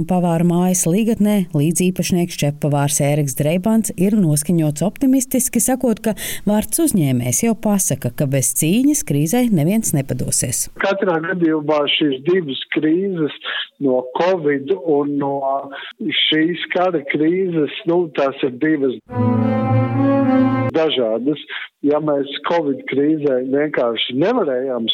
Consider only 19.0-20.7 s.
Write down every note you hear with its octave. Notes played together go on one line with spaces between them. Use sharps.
A2 B3
C4
A#2 C4
C#4
A#2 C4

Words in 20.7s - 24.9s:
dažādas ja mēs Covid krīzē vienkārši nevarējām